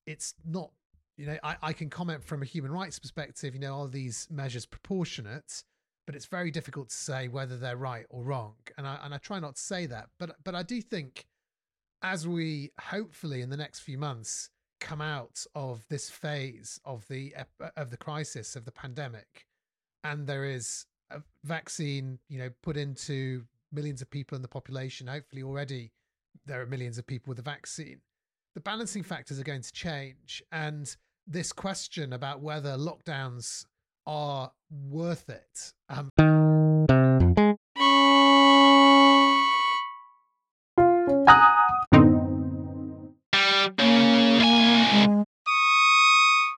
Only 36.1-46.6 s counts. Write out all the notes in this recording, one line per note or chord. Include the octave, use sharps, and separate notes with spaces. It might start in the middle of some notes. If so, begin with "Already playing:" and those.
D#3
C3
F2
G#3
C#4 B5 C#6
F4
C#4
F#5 G#5 A#5 D#6 F#6
F#2 A2 D3 B3 C4 D#4
G3
C#3 A#3
C2 G#5
G#3
C#6 D#6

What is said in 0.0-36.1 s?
it's not. You know, I, I can comment from a human rights perspective. You know, are these measures proportionate? But it's very difficult to say whether they're right or wrong. And I and I try not to say that. But but I do think, as we hopefully in the next few months come out of this phase of the of the crisis of the pandemic, and there is a vaccine, you know, put into millions of people in the population. Hopefully, already there are millions of people with the vaccine. The balancing factors are going to change. And this question about whether lockdowns are worth it um,